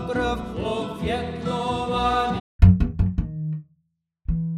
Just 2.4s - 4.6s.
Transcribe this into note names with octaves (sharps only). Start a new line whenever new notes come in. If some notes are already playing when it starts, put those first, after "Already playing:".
F#2
E2
F#2
D#3
E3